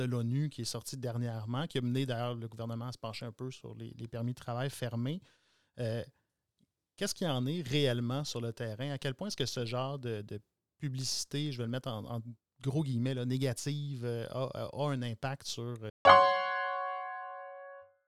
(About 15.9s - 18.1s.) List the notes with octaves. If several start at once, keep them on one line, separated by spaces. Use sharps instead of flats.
C#5 F#5 C6